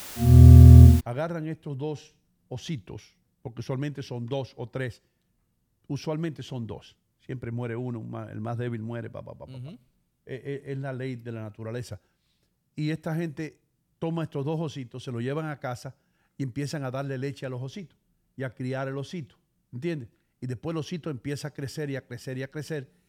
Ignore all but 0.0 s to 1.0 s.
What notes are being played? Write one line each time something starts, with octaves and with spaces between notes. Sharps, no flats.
E2 B2 A#3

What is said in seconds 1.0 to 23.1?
agarran estos dos ositos, porque usualmente son dos o tres, usualmente son dos, siempre muere uno, el más débil muere, pa, pa, pa, pa, pa. Eh, eh, es la ley de la naturaleza. Y esta gente toma estos dos ositos, se los llevan a casa y empiezan a darle leche a los ositos y a criar el osito, ¿entiendes? Y después el osito empieza a crecer y a crecer y a crecer